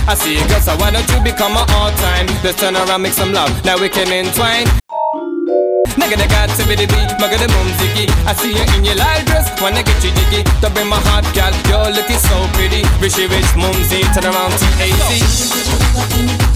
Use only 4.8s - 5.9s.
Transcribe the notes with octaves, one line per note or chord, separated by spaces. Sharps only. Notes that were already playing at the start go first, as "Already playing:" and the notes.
D#5 E5 A5 A#5
D4 E4 F4
F#4 B4 C5 D5 F5